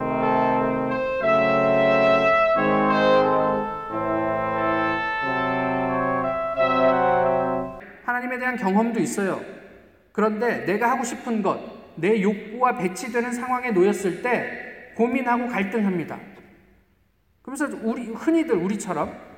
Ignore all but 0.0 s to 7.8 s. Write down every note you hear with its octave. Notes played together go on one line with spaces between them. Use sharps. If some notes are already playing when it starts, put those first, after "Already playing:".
Already playing: C3 D#3 A3 C4
A4
C5
C#3 F#3 A3 C4 E5
G#2 D#3 G#3 C4 C#5
C5
A4
A2 E3 C4
A4
C3 F#3 C4
C#5
E5
C3 F#3 C4 E5
F#5
E5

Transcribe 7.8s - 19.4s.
하나님에 대한 경험도 있어요. 그런데 내가 하고 싶은 것, 내 욕구와 배치되는 상황에 놓였을 때 고민하고 갈등합니다. 그래서 우리 흔히들 우리처럼